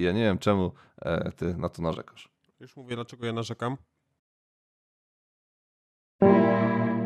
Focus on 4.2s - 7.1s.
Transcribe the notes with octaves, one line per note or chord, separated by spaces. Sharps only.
A#2 G3 A#3 E4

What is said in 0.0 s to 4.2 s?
ja nie wiem czemu e, ty na to narzekasz. Już mówię dlaczego ja narzekam.